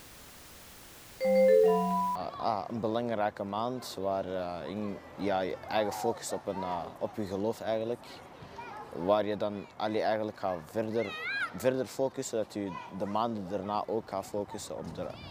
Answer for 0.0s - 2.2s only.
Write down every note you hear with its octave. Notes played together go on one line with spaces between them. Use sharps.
G3 C5
C5
A4
F#3 F5 B5
B5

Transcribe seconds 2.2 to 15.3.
ah, een belangrijke maand waar eh, in, ja, je eigen focus op, een, eh, op je geloof eigenlijk. Waar je dan allee, eigenlijk gaat verder, verder focussen, dat je de maanden daarna ook gaat focussen op, de,